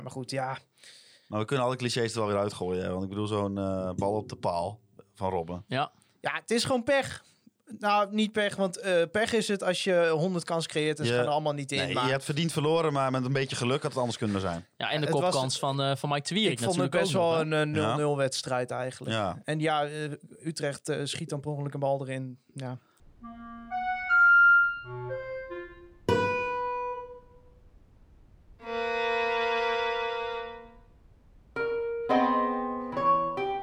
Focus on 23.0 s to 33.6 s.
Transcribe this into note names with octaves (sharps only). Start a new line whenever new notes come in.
A#3
F#5
F6
B2
C5
F4
B4
A#3 B4
A#4
B3 C4 G#4 C5 D#5 G5
E3 C#5
G4